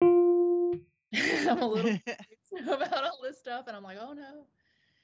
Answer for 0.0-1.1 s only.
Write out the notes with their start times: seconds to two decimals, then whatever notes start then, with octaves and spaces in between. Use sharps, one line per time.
0.02 F4